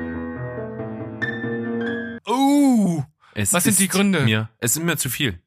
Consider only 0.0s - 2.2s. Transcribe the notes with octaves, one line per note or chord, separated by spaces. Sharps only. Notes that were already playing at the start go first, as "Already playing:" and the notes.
Already playing: E2 A#6
E2
B2
A3
A2
A2
A#2 A6
A#2
A#3
G6
F#2 G#6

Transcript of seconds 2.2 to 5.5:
Oh, Es Was sind die Gründe? Mir, es ist mir zu viel.